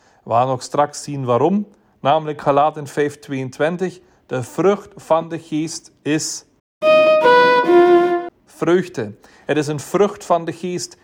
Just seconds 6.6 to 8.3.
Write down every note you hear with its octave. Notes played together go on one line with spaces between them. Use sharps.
D#5
B4
F4